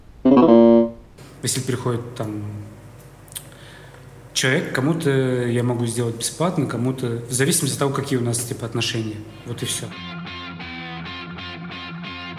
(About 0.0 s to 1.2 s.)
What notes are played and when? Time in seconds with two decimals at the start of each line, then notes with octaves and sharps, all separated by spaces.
0.25 C3
0.31 C#3
0.36 B2
0.42 E3
0.48 A#2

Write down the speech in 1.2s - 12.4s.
Если приходит там человек, кому-то я могу сделать бесплатно, кому-то... В зависимости от того, какие у нас типа отношения. Вот и все.